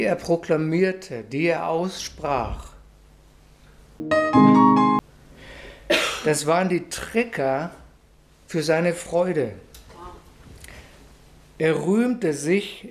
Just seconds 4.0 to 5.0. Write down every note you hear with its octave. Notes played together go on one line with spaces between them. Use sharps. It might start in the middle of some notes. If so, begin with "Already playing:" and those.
Already playing: D#3 A#3
D#5
C3 D#3 G#3 G#5 C6
A#5 C#6
G#5 C6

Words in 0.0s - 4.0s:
er proklamierte, die er aussprach,